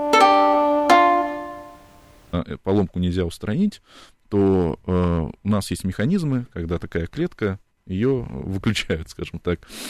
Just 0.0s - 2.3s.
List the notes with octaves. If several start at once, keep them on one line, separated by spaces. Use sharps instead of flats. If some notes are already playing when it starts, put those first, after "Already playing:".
Already playing: D4
A4
G4
F4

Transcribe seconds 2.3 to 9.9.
поломку нельзя устранить, то э, у нас есть механизмы, когда такая клетка ее выключают, скажем так,